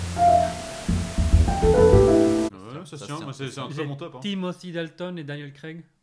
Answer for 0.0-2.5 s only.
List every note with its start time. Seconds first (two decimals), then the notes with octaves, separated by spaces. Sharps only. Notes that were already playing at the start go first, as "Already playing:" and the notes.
Already playing: F2
0.16 F5
0.28 E5
0.88 F2
1.18 E2
1.33 E2
1.48 F2 G5
1.62 E2 A4
1.74 B4
1.78 F2 A4
1.92 A2 G4
2.07 E4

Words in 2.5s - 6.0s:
Ça c'est c'est un J'ai bon top. hein. Timothy Dalton et Daniel Craig